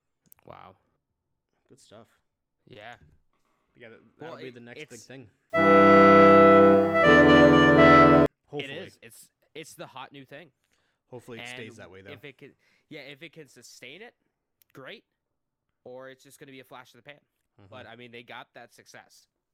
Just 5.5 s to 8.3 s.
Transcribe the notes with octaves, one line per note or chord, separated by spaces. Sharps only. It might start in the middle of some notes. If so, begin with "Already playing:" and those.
G2 E3 E5
E5
E2 D3 D5
D5
D5
E5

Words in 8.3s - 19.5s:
Hopefully, It is. It's it's the hot new thing. hopefully it And stays that way though. If it can, yeah, if it can sustain it, great. Or it's just going to be a flash in the pan. Mm-hmm. But I mean, they got that success.